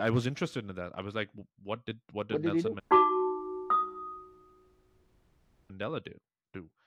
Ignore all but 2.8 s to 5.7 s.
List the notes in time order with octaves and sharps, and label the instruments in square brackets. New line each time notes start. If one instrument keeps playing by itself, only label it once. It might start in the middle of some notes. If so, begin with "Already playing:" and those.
[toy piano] D#4 F#4 A5 D6
D#6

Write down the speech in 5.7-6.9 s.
Mandela do? Do